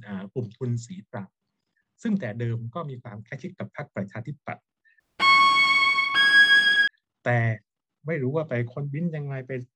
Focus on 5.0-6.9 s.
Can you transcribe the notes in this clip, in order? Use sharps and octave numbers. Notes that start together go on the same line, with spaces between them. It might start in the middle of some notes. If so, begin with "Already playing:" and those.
C#6
G#6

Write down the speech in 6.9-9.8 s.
แต่ไม่รู้ว่าไปคนวินยังไงไป